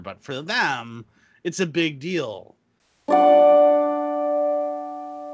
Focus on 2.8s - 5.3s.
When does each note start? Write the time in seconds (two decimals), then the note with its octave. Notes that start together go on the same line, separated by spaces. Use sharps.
3.08 D4 D5 F#5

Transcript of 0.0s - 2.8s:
But for them, it's a big deal